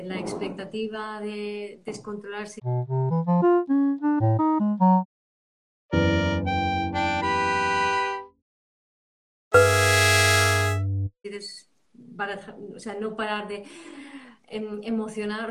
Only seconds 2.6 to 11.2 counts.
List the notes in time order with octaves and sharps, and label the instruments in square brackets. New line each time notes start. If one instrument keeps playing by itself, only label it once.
[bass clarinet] B2
C3
E3
F3
F4
C#4
D4
A2
D#4
G#3
F#3
[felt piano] F#1 E2 [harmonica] A#4 D5
[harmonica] G5
D4 G5
G4 B4 B5
[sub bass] G2 [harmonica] A#3 E5 [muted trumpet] G#4 [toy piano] B4